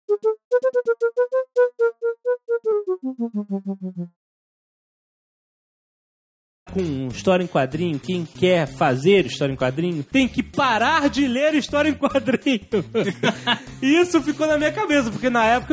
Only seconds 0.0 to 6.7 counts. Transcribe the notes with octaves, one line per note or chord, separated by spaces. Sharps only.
G#4
A4
B4
C5
B4
A#4
A#4
B4
C5
B4
A#4
A#4
B4
A#4
A4
G#4
F#4
C4
A#3
G#3
G3
G3
F#3
F3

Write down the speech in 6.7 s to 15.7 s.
com história em quadrinho, quem quer fazer história em quadrinho, tem que parar de ler história em quadrinho. e isso ficou na minha cabeça, porque na época